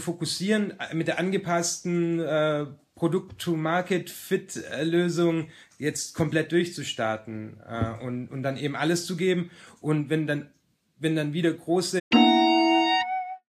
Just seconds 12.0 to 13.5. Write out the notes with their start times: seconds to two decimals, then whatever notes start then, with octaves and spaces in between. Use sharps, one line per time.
12.13 A#3 B3 D4 E4 F#5 A#5